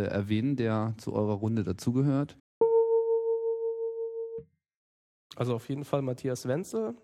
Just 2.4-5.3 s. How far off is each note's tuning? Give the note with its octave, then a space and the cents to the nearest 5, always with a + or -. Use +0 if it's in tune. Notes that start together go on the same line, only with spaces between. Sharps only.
A#4 -40